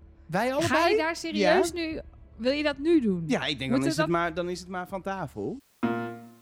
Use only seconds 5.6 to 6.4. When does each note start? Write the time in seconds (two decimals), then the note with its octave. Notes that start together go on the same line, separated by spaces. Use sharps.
5.83 A#2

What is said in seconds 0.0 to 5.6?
Wij allebei? Ga je daar serieus nu... Wil je dat nu doen? Ja, ik denk dan is, het maar, dan is het maar van tafel.